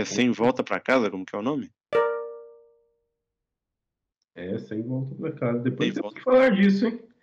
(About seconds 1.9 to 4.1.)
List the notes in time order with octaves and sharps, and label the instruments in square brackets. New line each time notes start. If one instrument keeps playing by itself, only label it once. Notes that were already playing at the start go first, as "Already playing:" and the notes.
[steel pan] A#4 D5